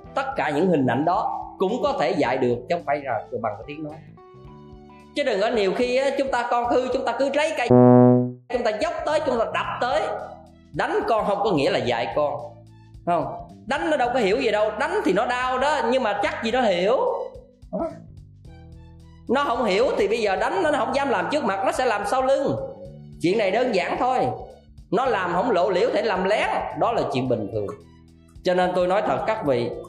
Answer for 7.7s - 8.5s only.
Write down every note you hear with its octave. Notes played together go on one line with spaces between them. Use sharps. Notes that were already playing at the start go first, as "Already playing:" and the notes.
Already playing: B2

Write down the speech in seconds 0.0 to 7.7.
Tất cả những hình ảnh đó cũng có thể dạy được chứ không phải là bằng cái tiếng nói. Chứ đừng có nhiều khi á, chúng ta con hư chúng ta cứ lấy cây